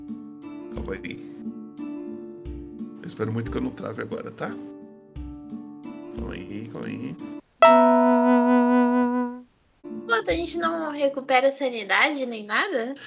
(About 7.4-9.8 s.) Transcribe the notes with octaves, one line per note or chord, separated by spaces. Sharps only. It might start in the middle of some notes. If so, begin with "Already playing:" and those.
B3 E5 A#5